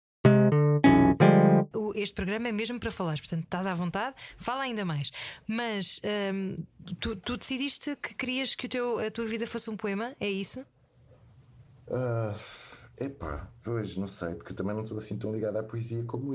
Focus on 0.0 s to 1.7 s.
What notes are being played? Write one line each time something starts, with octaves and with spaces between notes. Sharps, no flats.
C3 G#3
D3
F1 B1 E3 C#4
D3 F3 G3 G#3